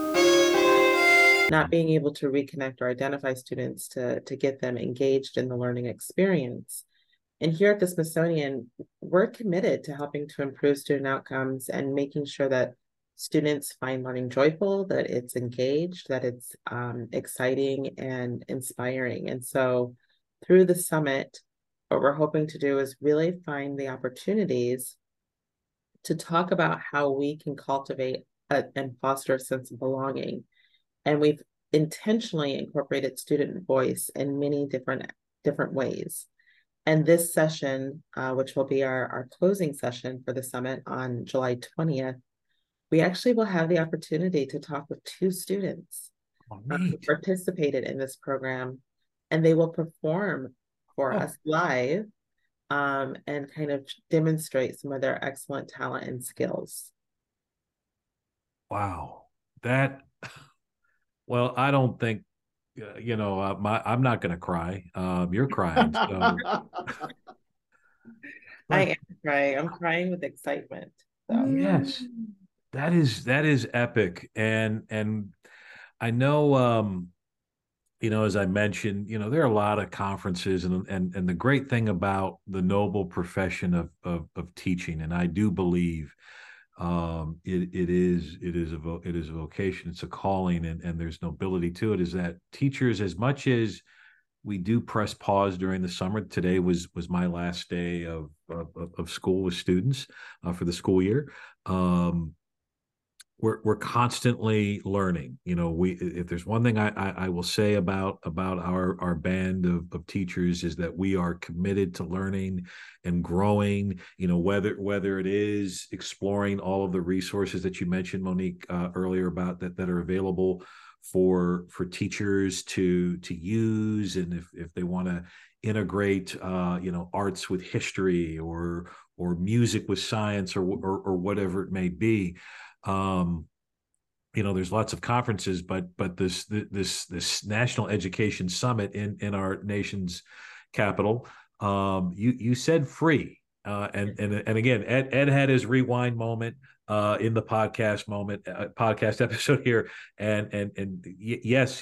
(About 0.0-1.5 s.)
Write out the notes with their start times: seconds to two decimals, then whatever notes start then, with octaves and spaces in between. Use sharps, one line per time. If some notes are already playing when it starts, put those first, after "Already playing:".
Already playing: D#4 G4
0.14 F4 C#5
0.54 G4 C5
0.94 F5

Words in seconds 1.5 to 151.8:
not being able to reconnect or identify students to to get them engaged in the learning experience and here at the smithsonian we're committed to helping to improve student outcomes and making sure that students find learning joyful that it's engaged that it's um, exciting and inspiring and so through the summit what we're hoping to do is really find the opportunities to talk about how we can cultivate a, and foster a sense of belonging. And we've intentionally incorporated student voice in many different different ways. And this session, uh, which will be our, our closing session for the summit on July 20th, we actually will have the opportunity to talk with two students oh, who participated in this program, and they will perform for oh. us live um, and kind of demonstrate some of their excellent talent and skills. Wow. That, well, I don't think uh, you know, uh, my, I'm not going to cry. Um, you're crying. So. I am crying. I'm crying with excitement. So. Yes, that is that is epic, and and I know, um, you know, as I mentioned, you know, there are a lot of conferences, and and and the great thing about the noble profession of of, of teaching, and I do believe um, it it is it is a it is a vocation, it's a calling, and and there's nobility to it. Is that teachers, as much as we do press pause during the summer. Today was was my last day of of, of school with students uh, for the school year. Um, we're we're constantly learning. You know, we if there's one thing I, I, I will say about about our our band of, of teachers is that we are committed to learning and growing. You know, whether whether it is exploring all of the resources that you mentioned, Monique, uh, earlier about that that are available for for teachers to to use, and if if they want to integrate uh, you know arts with history or or music with science or or, or whatever it may be um, you know, there's lots of conferences, but but this this this national education summit in in our nation's capital, um, you you said free, uh, and and and again, Ed Ed had his rewind moment uh, in the podcast moment uh, podcast episode here, and and and y- yes,